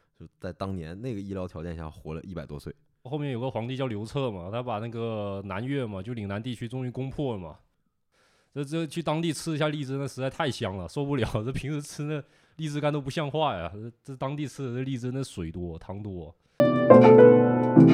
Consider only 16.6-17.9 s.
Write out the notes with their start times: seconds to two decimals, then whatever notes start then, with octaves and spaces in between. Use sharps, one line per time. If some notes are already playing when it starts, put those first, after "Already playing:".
Already playing: C3 E3 B3 D5
16.90 B2 A3 C5
17.04 A4
17.18 B4
17.76 C3 E3 A3